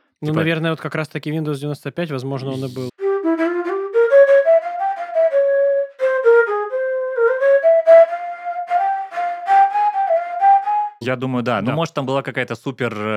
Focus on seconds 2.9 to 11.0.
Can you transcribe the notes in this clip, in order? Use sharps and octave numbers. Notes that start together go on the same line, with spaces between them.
G4
E4
E4
F4
F4
G4
A#4
C#5
C#5
E5
F5
G5
F5
E5
C#5
C5
A#4
G#4
C5
A#4
C5
C#5
E5
E5
F5
F5
G5
F5
G5
G#5
G5
E5
F5
G5
G#5